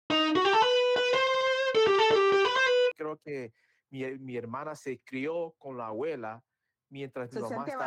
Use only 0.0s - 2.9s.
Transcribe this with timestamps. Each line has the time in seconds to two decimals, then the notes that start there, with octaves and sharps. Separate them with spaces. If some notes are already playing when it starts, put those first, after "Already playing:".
0.10 D#4
0.36 F#4
0.45 G4
0.53 A4
0.62 B4
0.96 B4
1.13 C5
1.75 A4
1.87 G4
1.99 A4
2.11 A4
2.15 G4
2.32 G4
2.45 B4
2.56 C5
2.66 B4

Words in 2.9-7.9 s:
Creo que mi, mi hermana se crió con la abuela mientras mi Se mamá siente estaba.